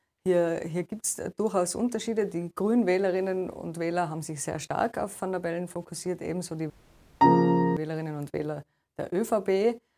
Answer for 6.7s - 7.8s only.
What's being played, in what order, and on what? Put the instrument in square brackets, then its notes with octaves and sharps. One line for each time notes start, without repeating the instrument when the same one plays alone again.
[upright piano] C#3 F3 A#3 A#5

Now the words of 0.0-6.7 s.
Hier, hier gibt es durchaus Unterschiede. Die Grünwählerinnen und Wähler haben sich sehr stark auf Van der Bellen fokussiert, ebenso die